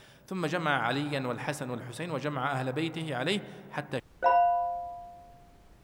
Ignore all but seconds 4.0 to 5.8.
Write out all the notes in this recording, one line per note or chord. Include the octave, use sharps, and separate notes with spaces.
C5 F5 B5